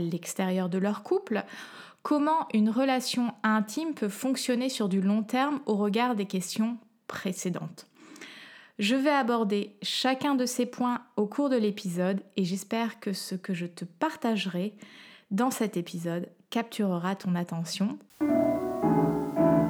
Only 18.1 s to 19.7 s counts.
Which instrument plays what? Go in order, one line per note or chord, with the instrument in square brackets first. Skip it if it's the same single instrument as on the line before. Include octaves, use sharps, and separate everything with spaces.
[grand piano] D4
[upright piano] C#2 B2 F#3 B3 F#4 [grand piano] E4
[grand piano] F#4
[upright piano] D2 C#3 E3 A3 D4 [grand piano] G#4
[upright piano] D2 C#3 E3 A3 D4 [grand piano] E4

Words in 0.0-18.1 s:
l'extérieur de leur couple? Comment une relation intime peut fonctionner sur du long terme au regard des questions précédentes? Je vais aborder chacun de ces points au cours de l'épisode et j'espère que ce que je te partagerai dans cet épisode capturera ton attention.